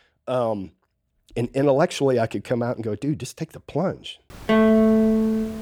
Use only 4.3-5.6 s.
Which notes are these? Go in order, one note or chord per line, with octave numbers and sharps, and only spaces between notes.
A3